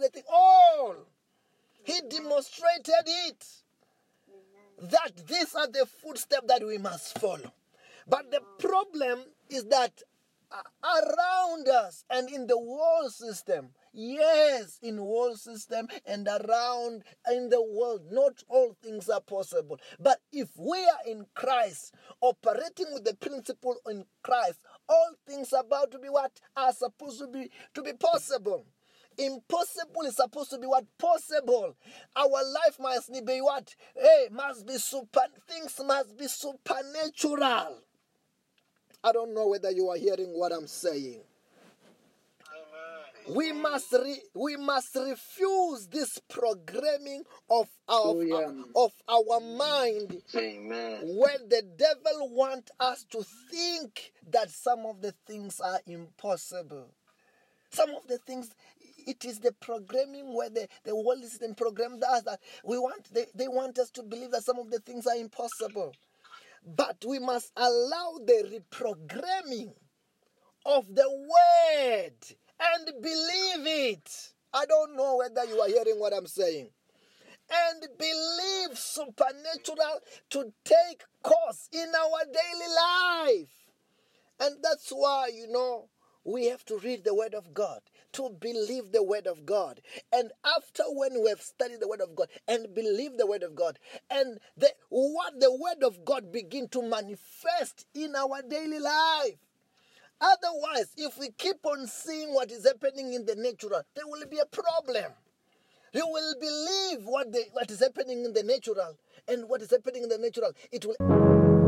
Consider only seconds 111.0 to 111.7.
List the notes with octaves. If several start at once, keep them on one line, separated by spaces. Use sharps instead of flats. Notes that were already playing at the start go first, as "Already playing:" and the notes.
Already playing: F#2 C#5
C#3 E3 G#3